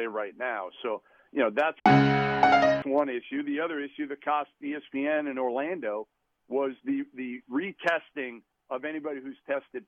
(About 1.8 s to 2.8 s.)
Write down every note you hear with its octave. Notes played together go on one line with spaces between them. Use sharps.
C#2 C#3 G#3 F#5
F#5
F5
D#5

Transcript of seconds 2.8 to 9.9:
one issue. The other issue that cost ESPN in Orlando was the the retesting of anybody who's tested